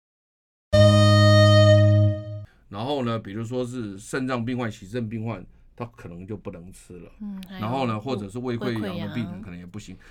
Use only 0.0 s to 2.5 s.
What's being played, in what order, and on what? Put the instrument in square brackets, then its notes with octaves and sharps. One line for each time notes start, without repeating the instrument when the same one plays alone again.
[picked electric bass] G#2 [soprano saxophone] D#5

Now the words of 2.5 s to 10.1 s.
然后呢，比如说是肾脏病患、洗肾病患，他可能就不能吃了。嗯，然后呢，或者是胃溃疡的病人可能也不行。